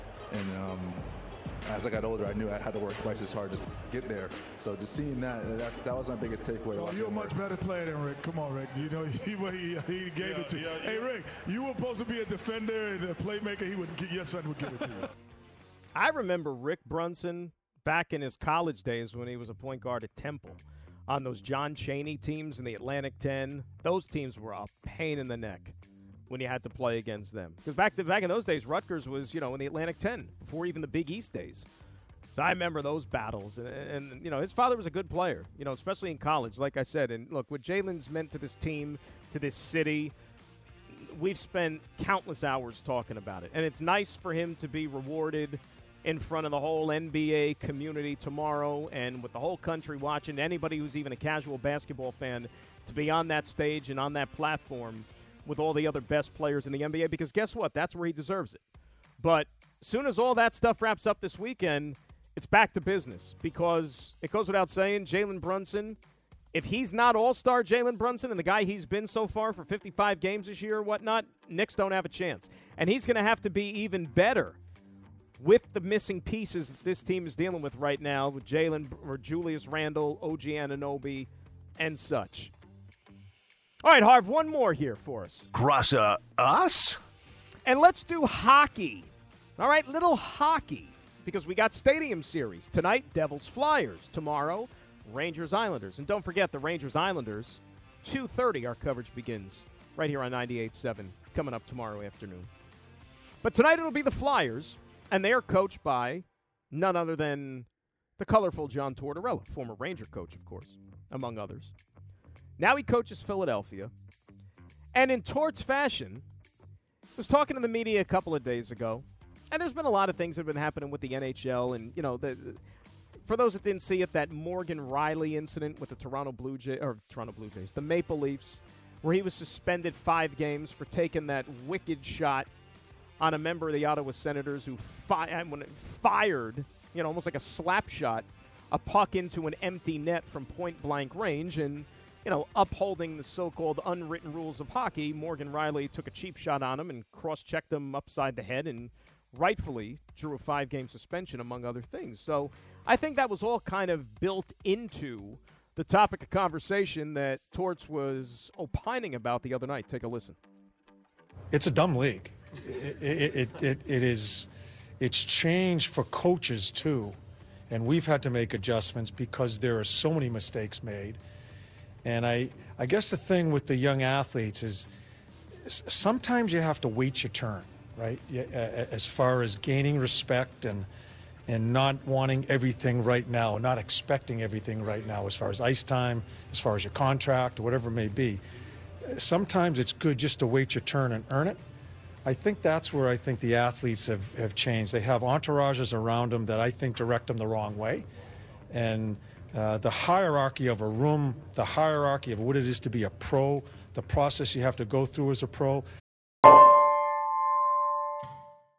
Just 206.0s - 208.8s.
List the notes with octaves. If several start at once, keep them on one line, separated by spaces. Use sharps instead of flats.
D5 A5 C6